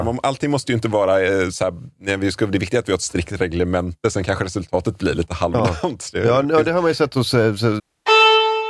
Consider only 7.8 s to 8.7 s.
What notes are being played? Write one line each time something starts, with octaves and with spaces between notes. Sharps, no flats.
A4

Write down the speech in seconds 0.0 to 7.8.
Man- Allting måste ju inte vara eh, så här, nej, vi ska, Det är viktigt att vi har ett strikt reglemente, sen kanske resultatet blir lite halvdant. Det- Ja, ja, det har man ju sett hos eh,